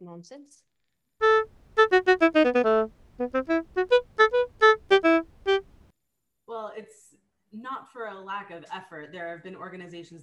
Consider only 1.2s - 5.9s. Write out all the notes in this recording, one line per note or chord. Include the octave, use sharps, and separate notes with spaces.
A4
A4
F#4
F#4
E4
D#4
B3
B3
A3
B3
C4
E4
F#4
B4
A4
B4
A4
G4
E4
G4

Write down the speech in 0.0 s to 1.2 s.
nonsense.